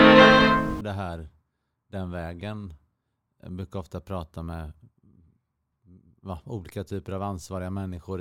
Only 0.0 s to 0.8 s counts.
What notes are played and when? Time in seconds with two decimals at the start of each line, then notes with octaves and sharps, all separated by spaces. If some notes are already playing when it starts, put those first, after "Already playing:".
Already playing: D#3 A3 C4
0.16 C5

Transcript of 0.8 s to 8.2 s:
det här den vägen. Jag brukar ofta prata med va, olika typer av ansvariga människor